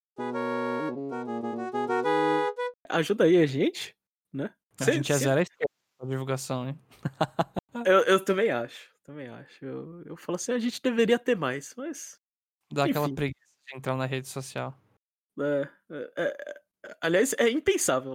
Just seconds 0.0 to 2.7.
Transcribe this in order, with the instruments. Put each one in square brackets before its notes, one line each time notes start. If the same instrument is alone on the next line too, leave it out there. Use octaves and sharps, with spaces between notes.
[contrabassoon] B2 [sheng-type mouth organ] G#4 B4
[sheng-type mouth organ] A#4 C#5
[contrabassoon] D#3
B2
C#3
[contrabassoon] B2 [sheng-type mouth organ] F#4 A#4
[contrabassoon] A#2 [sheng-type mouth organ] G#4
[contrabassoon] A#2 [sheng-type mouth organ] G#4
[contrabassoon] A#2
[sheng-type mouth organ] F#4
[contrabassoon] B2 [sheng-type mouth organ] G#4
[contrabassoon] B2 [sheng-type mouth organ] F#4 A#4
[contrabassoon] D#3 [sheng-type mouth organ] G#4 B4
[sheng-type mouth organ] B4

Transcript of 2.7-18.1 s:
ajuda aí a gente, né? A gente é zero à esquerda divulgação, hein? eu, eu também acho, também acho. Eu, eu falo assim, a gente deveria ter mais, mas Dá aquela Enfim. preguiça de entrar na rede social. É, é, é, aliás, é impensável,